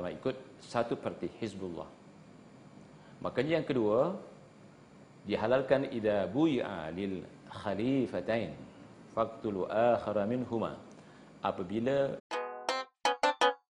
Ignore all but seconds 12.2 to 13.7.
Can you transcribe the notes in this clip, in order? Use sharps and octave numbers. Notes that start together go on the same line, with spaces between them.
B2 G#3 B3
C4
B3 C#4
C4 D4
B3 C#4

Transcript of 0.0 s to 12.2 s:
nak ikut satu parti Hizbullah. Makanya yang kedua dihalalkan idza bui'a lil khalifatain faqtulu akhara minhuma apabila